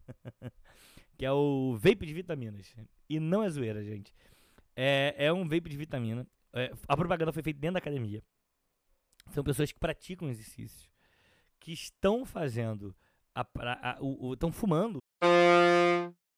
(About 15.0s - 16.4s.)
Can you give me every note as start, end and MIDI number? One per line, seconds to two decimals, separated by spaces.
15.22 16.03 53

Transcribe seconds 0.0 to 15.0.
que é o vape de vitaminas. E não é zoeira, gente. É, é um vape de vitamina. É, a propaganda foi feita dentro da academia. São pessoas que praticam exercícios, que estão fazendo, estão fumando